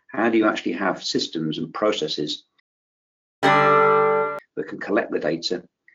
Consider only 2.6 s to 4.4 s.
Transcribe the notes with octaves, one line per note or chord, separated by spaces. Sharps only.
D3 G3 D4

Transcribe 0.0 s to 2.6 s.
How do you actually have systems and processes